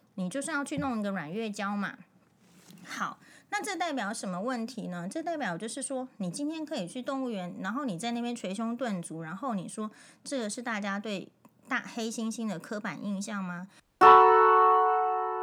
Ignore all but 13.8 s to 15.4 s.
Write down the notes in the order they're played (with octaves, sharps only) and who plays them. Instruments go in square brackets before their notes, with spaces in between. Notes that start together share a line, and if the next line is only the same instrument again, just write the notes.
[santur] F#4 A4 A#5 B5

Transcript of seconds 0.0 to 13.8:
你就是要去弄一个阮月娇嘛。好，那这代表什么问题呢？这代表就是说，你今天可以去动物园，然后你在那边捶胸顿足，然后你说这个是大家对大黑猩猩的刻板印象吗？